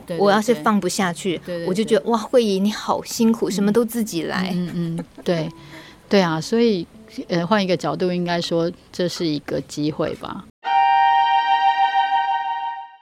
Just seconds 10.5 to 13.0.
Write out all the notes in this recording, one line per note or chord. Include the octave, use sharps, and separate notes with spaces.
G5 A#5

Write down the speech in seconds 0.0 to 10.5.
对对对，我要是放不下去，我就觉得哇，慧仪你好辛苦，嗯，什么都自己来。嗯嗯，对，对啊，所以呃，换一个角度，应该说这是一个机会吧。